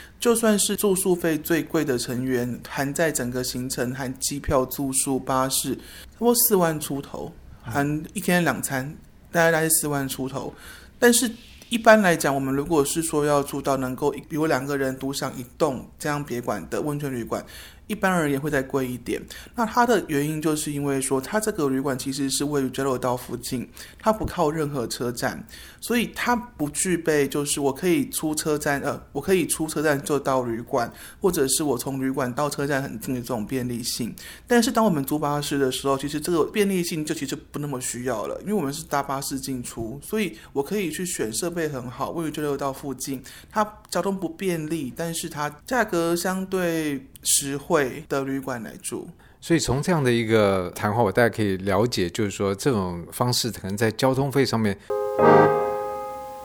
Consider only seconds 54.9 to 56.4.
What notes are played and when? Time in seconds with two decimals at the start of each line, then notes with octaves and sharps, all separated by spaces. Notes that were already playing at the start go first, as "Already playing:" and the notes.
Already playing: G#4 C5
55.19 G#2 D#3 A#3 D#4 G4 G#4 C5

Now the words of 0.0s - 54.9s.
就算是住宿费最贵的成员，含在整个行程，含机票、住宿、巴士，差不多四万出头，含一天两餐，大概大概四万出头。但是。一般来讲，我们如果是说要住到能够比如两个人独享一栋这样别馆的温泉旅馆。一般而言会再贵一点，那它的原因就是因为说，它这个旅馆其实是位于交流道附近，它不靠任何车站，所以它不具备就是我可以出车站，呃，我可以出车站就到旅馆，或者是我从旅馆到车站很近的这种便利性。但是当我们租巴士的时候，其实这个便利性就其实不那么需要了，因为我们是搭巴士进出，所以我可以去选设备很好，位于交流道附近，它交通不便利，但是它价格相对实惠的旅馆来住，所以从这样的一个谈话，我大家可以了解，就是说这种方式可能在交通费上面